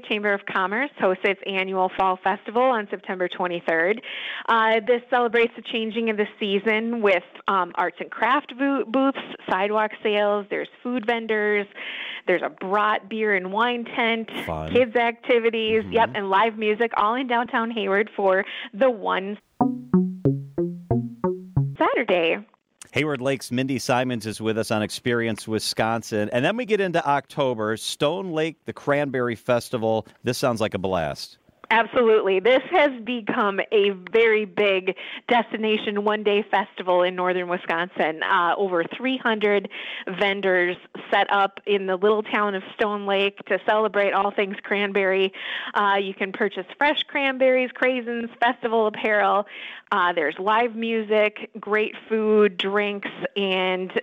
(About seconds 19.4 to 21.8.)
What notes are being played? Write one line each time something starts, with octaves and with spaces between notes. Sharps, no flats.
C#3 B3
F#3
C#3
F3
B2 A#3
F#3
C#3